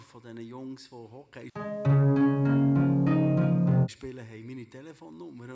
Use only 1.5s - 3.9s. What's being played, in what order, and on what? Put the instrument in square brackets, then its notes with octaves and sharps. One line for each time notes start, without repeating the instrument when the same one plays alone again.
[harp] G#3
C#3
C#4
A#3
F3
D#4
F3
C3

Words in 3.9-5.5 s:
spielen, haben meine Telefonnummer.